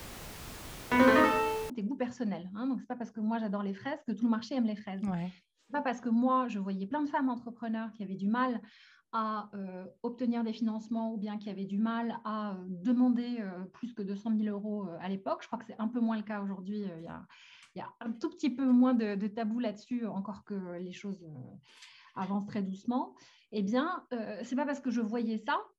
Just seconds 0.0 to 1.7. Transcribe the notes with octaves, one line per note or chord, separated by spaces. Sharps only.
B3
C4
A3
D#4
A4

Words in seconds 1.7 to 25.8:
tes goûts personnels. Hein. Donc, ce n'est pas parce que moi, j'adore les fraises que tout le marché aime les fraises. Ce n'est pas parce que moi, je voyais plein de femmes entrepreneurs qui avaient du mal à euh, obtenir des financements ou bien qui avaient du mal à demander plus que 200 000 euros à l'époque. Je crois que c'est un peu moins le cas aujourd'hui. Il y, a, un tout petit peu moins de, de tabou là-dessus, encore que les choses avance très doucement, eh bien, euh, c'est pas parce que je voyais ça